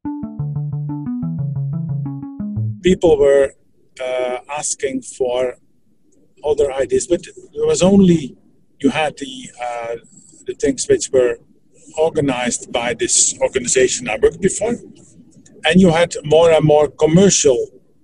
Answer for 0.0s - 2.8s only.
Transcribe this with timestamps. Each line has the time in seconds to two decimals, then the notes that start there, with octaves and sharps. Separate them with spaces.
0.05 D4
0.23 A3
0.39 D3
0.56 D3
0.73 D3
0.89 D4
1.06 B3
1.23 E3
1.39 C#3
1.56 C#3
1.73 E3
1.89 C#3
2.06 C#4
2.23 C#4
2.40 G#3
2.56 A2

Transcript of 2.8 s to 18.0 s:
people were uh, asking for other ideas, but there was only you had the uh, the things which were organized by this organization I worked before and you had more and more commercial